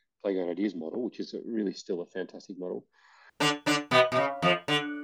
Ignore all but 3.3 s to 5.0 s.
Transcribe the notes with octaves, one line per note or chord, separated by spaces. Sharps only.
D3 D4
D3 D4
B2 B3
B2
C#3
F2 F3
D3